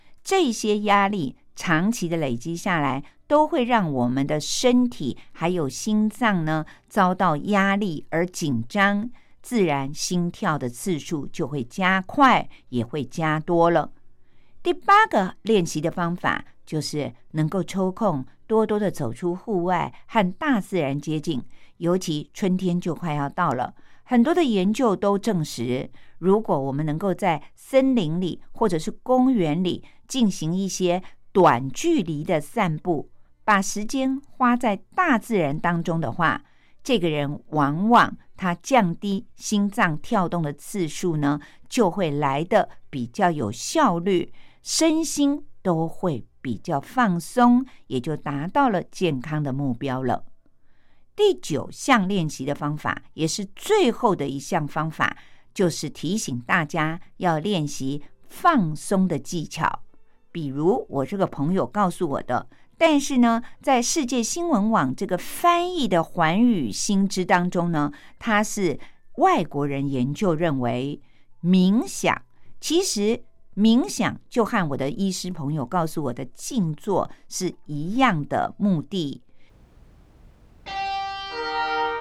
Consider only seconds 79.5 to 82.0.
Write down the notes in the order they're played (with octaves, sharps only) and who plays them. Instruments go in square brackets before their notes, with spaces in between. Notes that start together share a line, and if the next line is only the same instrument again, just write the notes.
[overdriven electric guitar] G4
[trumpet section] D#4 A#4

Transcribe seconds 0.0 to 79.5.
这些压力长期的累积下来，都会让我们的身体还有心脏呢遭到压力而紧张，自然心跳的次数就会加快，也会加多了。第八个练习的方法就是能够抽空多多的走出户外，和大自然接近，尤其春天就快要到了。很多的研究都证实，如果我们能够在森林里或者是公园里进行一些短距离的散步，把时间花在大自然当中的话，这个人往往他降低心脏跳动的次数呢，就会来的比较有效率，身心都会比较放松，也就达到了健康的目标了。第九项练习的方法，也是最后的一项方法，就是提醒大家要练习放松的技巧。比如我这个朋友告诉我的。但是呢，在世界新闻网这个翻译的寰宇新知当中呢，它是外国人研究认为，冥想其实冥想就和我的医师朋友告诉我的静坐是一样的目的，